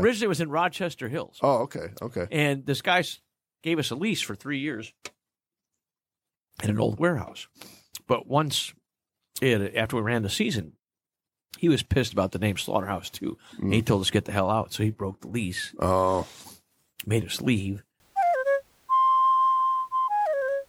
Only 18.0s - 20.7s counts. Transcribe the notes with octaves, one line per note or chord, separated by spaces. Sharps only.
G5
F5
C5
C#5
C6
C6
G#5
D#5
C#5
C5
C#5